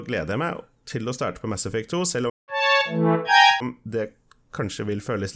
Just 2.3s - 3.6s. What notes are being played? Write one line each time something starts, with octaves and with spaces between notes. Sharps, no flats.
C#5 A5
E3 A3
G5 G#5 A#5 G6 G#6